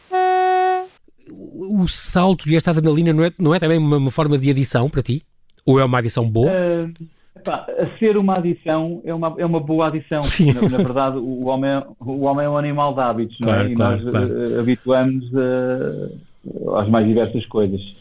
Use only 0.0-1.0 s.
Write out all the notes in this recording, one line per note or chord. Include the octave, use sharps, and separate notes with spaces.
F#4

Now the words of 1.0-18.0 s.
o salto e esta adrenalina não é, não é também uma, uma forma de adição para ti? Ou é uma adição boa? Uh, epá, ser uma adição é uma, é uma boa adição. Na, na, verdade, o homem, é, o homem é um animal de hábitos, não é? E claro, nós claro. Uh, habituamos uh, às mais diversas coisas.